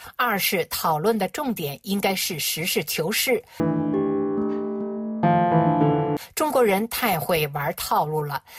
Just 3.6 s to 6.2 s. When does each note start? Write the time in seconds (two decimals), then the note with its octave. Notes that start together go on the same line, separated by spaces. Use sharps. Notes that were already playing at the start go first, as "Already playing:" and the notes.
Already playing: E3 A3 D4
3.94 G4
4.37 A3
4.80 A3
5.23 F3 A3
5.51 E3
5.66 D4
5.81 D3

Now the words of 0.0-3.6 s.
二是讨论的重点应该是实事求是。